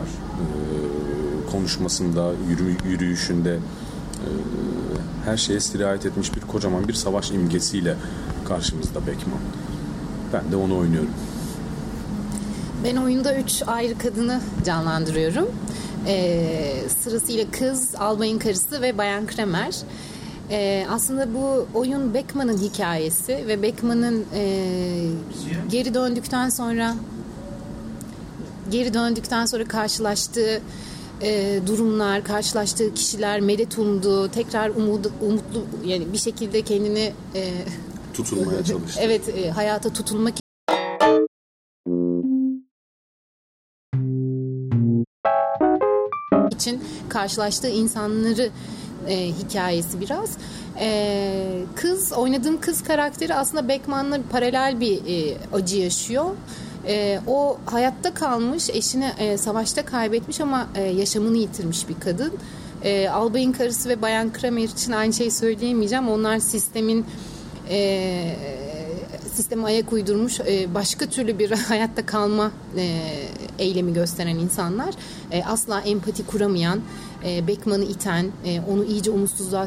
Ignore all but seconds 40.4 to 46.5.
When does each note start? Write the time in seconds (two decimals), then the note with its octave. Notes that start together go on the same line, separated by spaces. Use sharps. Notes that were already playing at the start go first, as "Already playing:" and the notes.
40.68 E3 F#3 A#5
41.00 D#4 A4 D5 D#5 A5
41.86 F2
42.23 C4
43.93 C3
44.72 A#2
45.25 C#5 E5 G5 G#5
45.61 D#4 F#4 F#5
45.81 G#4 C5
46.12 D6
46.32 G3 G#3 C#4 D4 D#5 E5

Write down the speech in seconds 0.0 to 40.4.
E, konuşmasında, yürü, yürüyüşünde e, her şeye sirayet etmiş bir kocaman bir savaş imgesiyle karşımızda Beckman. Ben de onu oynuyorum. Ben oyunda üç ayrı kadını canlandırıyorum. Ee, sırasıyla kız, albayın karısı ve bayan Kremer. Ee, aslında bu oyun Beckman'ın hikayesi ve Beckman'ın e, geri döndükten sonra geri döndükten sonra karşılaştığı e, durumlar, karşılaştığı kişiler medet umdu, tekrar umudu, umutlu yani bir şekilde kendini e, tutulmaya çalıştı. evet, e, hayata tutunmak